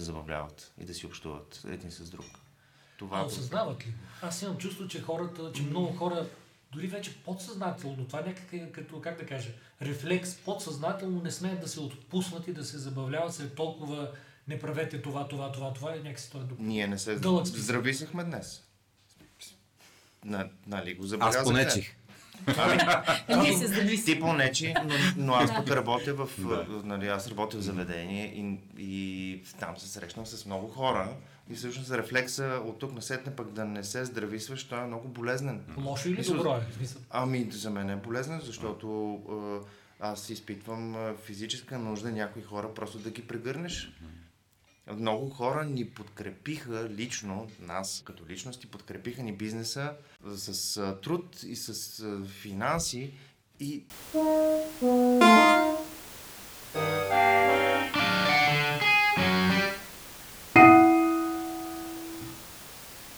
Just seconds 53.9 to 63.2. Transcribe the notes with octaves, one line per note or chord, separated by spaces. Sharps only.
D#4
B3
A3 F4
D#4
G2 D#3 F#5 D#6 G#6
A#3 D4 F5 G5
C4 C#4 D#4
D4 F5
D5 F#5
D3
G#4
F#3 C#4
G3
E4 F#5 D#6 C7 D#7